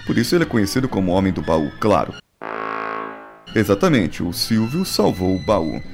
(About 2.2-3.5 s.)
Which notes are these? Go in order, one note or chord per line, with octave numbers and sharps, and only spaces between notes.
A1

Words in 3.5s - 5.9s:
Exatamente, o Silvio salvou o baú.